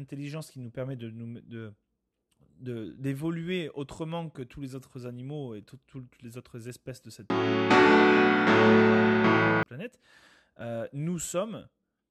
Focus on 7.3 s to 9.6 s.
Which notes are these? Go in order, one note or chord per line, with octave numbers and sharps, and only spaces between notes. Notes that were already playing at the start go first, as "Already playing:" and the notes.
Already playing: A2 F#3 C#4
B1 B2 A3 D4 F#4
B1 A2 F#3 A3
B1 A2 E3